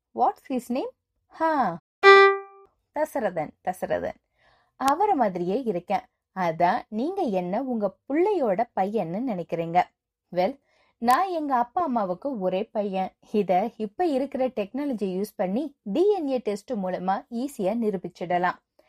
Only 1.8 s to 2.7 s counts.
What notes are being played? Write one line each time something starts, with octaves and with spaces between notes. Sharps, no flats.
G4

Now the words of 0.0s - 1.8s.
வாட்ஸ் ஹிஸ் நேம் ஹா